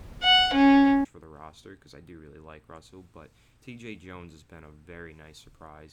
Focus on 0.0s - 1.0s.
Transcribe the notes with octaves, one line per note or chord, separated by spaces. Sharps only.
F#5
C#4